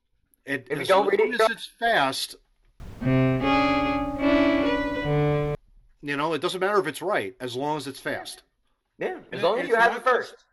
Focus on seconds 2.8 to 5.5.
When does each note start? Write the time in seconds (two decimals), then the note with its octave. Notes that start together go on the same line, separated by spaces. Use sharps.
3.03 C3
3.42 C#4 D4 G#4
4.18 C#4 D4 E4
4.65 B4
5.04 D3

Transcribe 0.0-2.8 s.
it, If you as don't read long it, as it's fast,